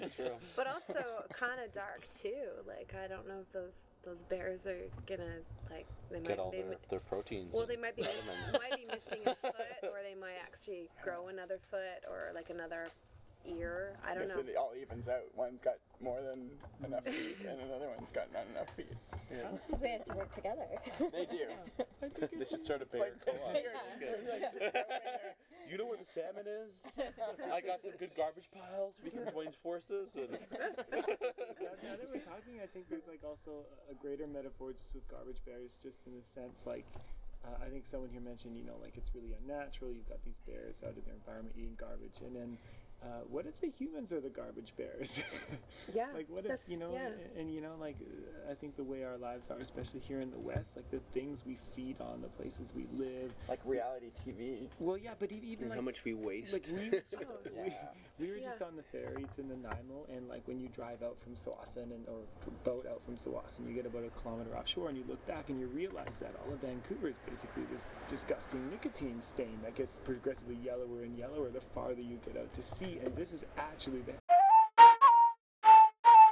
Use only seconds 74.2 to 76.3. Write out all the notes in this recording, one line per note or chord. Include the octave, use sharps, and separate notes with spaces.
F5
G5
A5
A#5
C#6
A#5
A5
A#5
A5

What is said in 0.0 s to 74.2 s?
true. but also kind of dark too. Like I don't know if those those bears are gonna like they might Get all they, their, might- their proteins. well they might be might be missing a foot, or they might actually grow another foot, or like another ear. I don't This know. it all evens out. One's got more than enough feet, and another one's got not enough feet. So they have to work together. They do. They should start a It's bear like, co-op. it's You know where the salmon is? I got some good garbage piles. We can join forces. And now, now that we're talking, I think there's like also a greater metaphor just with garbage bears, just in the sense like. Uh, I think someone here mentioned, you know, like it's really unnatural. You've got these bears out in their environment eating garbage, and then uh, what if the humans are the garbage bears? Yeah, like what if you know? yeah. And, and, you know, like uh, I think the way our lives are, especially here in the West, like the things we feed on, the places we live. like reality TV. Well, yeah, but even And like how much we waste. like we were, just, Yeah. we, we were just on the ferry to Nanaimo, and like when you drive out from Tsawwassen and or boat out from Tsawwassen, you get about a kilometer offshore, and you look back and you realize that all of Vancouver is basically this disgusting nicotine stain that gets progressively yellower and yellower the farther you get out to sea, and this is actually the